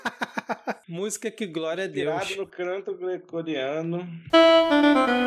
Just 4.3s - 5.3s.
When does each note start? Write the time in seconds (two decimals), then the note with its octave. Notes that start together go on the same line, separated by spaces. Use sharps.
4.33 E4
4.71 D4
4.83 D4
4.95 C4
5.07 B3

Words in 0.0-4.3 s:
música que glória a Deus. Tirado no canto gregoriano